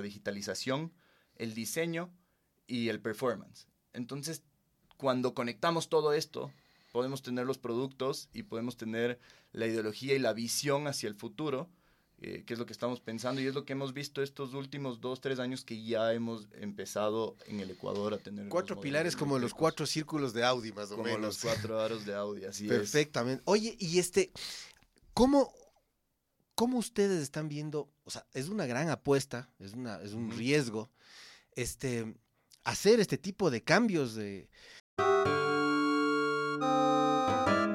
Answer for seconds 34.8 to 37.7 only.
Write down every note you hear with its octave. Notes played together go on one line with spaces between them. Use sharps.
F#4 G4 E5 D#6
D3 C#6 F6
C4 D#6
B3 E4
G#3 E4 D5 E5 F6